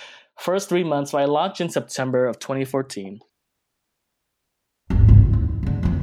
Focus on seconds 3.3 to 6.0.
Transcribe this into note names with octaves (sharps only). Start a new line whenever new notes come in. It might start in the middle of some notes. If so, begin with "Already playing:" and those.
D#1 G#1
G1 C2
D#2
G#2 D3
F2 E3